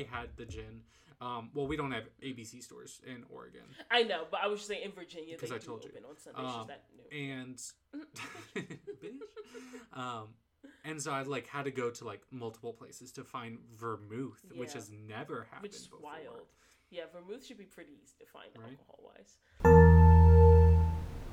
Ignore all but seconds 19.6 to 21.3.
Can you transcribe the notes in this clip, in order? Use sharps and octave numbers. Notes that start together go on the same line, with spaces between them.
E2 A#4 A5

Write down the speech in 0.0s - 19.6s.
so- had the gin. Um, well, we don't have ABC stores in Oregon, I know, but I was just saying in Virginia Because I told you. open on Sundays. Um, just that noon. and bitch. Um, and so I like had to go to like multiple places to find vermouth, which has never happened which is before. wild. Yeah, vermouth should be pretty easy to find Right. alcohol wise.